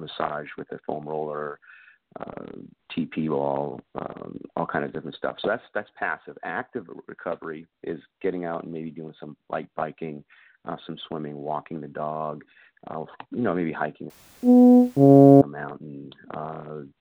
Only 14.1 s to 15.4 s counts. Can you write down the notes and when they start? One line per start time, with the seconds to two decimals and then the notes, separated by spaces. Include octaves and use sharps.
14.45 B3
14.98 C#3